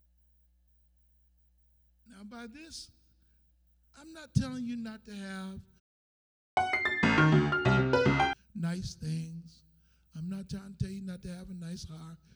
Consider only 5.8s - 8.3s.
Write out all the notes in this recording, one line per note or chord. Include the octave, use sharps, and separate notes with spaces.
F#5
C7
A6
A1
D#3
D2
F6
C2
C3
B4
C#2
G5